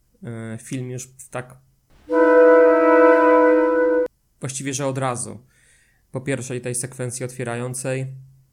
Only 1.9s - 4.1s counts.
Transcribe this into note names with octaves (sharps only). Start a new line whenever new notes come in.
D#4 E4 B4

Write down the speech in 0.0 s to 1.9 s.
e, film już w tak